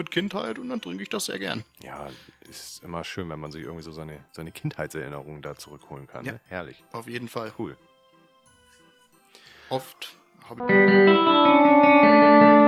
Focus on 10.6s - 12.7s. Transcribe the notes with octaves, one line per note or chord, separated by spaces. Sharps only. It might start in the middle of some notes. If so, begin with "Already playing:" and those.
Already playing: B3
G3
G3
E4
D4 E4
C#4
C#4
C#4
A3
A3
A3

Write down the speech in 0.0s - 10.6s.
mit Kindheit und dann trinke ich das sehr gern. Ja, ist immer schön, wenn man sich irgendwie so seine, seine Kindheitserinnerungen da zurückholen kann. Ja, ne? herrlich. Auf jeden Fall. Cool. Oft habe